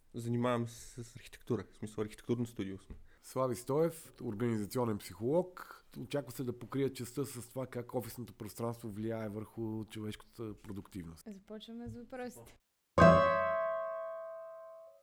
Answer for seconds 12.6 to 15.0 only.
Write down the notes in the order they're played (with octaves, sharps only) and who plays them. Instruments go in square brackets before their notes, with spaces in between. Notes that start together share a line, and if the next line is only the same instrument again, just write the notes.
[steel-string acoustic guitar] C#5 E5 [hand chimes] C6 D#6 G6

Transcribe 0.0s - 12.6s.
Занимавам се с архитектура, в смисъл архитектурно студио сме. Слави Стоев, организационен психолог. Очаква се да покрия частта с това как офисното пространство влияе върху човешката продуктивност. Започваме с въпросите.